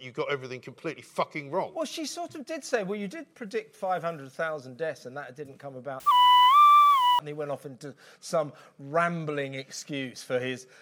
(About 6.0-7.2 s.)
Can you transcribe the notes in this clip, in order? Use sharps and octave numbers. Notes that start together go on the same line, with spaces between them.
D6
B5
D6
B5